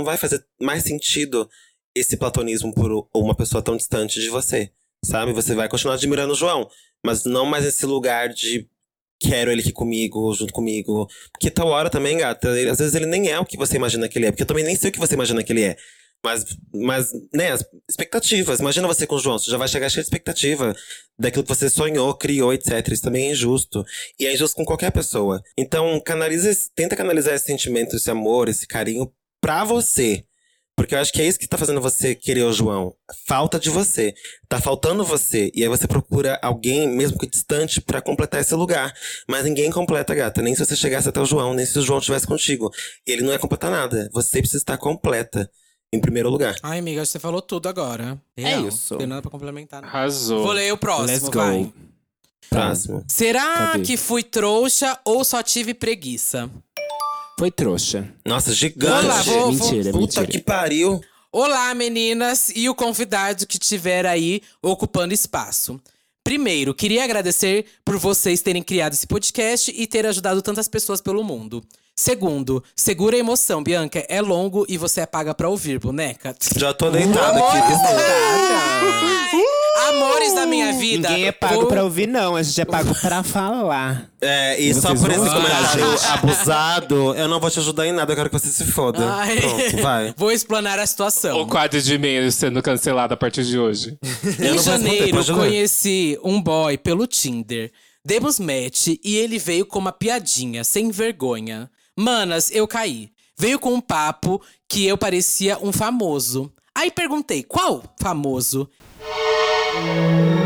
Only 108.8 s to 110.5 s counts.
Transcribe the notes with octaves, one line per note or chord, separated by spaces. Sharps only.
A4 D#5 F#5 A#5 C6 C#6
E3 C#5
F#3 A4 A#4 A#6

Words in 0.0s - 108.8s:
vai fazer mais sentido esse platonismo por uma pessoa tão distante de você, sabe? Você vai continuar admirando o João, mas não mais esse lugar de quero ele aqui comigo, junto comigo. Porque tal hora também, gata, às vezes ele nem é o que você imagina que ele é. Porque eu também nem sei o que você imagina que ele é. Mas, mas, né, as expectativas. Imagina você com o João, você já vai chegar cheio de expectativa daquilo que você sonhou, criou, etc. Isso também é injusto. E é injusto com qualquer pessoa. Então, canaliza, tenta canalizar esse sentimento, esse amor, esse carinho pra você. Porque eu acho que é isso que tá fazendo você querer o João. Falta de você. Tá faltando você. E aí você procura alguém, mesmo que distante, pra completar esse lugar. Mas ninguém completa, gata. Nem se você chegasse até o João, nem se o João estivesse contigo. Ele não ia completar nada. Você precisa estar completa. Em primeiro lugar. Ai, amiga, acho que você falou tudo agora. É Real. isso. Não tem nada pra complementar. não. Arrasou. Vou ler o próximo, Let's go. vai. Próximo. Será Cadê? que fui trouxa ou só tive preguiça? Foi trouxa. Nossa, gigante. Vou lá, vou- mentira, Puta mentira. que pariu. Olá, meninas e o convidado que tiver aí ocupando espaço. Primeiro, queria agradecer por vocês terem criado esse podcast e ter ajudado tantas pessoas pelo mundo. Segundo, segura a emoção, Bianca. É longo e você é paga pra ouvir, boneca. Já tô deitada aqui. Amores da minha vida. Ninguém é pago vou- pra ouvir, não. A gente é pago pra falar. É, e só Vocês por esse comentário abusado, eu não vou te ajudar em nada, eu quero que você se foda. Ai. Pronto, vai. Vou explanar a situação. O quadro de e-mails sendo cancelado a partir de hoje. Em responder, janeiro, conheci um boy pelo Tinder. Demos match e ele veio com uma piadinha, sem vergonha. Manas, eu caí. Veio com um papo que eu parecia um famoso. Aí perguntei, qual famoso?